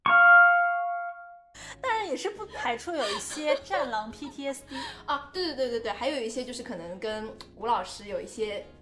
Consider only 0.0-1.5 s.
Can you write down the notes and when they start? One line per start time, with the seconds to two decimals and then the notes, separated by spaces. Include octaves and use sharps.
0.06 F5 C#6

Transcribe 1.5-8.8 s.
当然也是不排除有一些战狼 PTSD 啊，对对对对对，还有一些就是可能跟吴老师有一些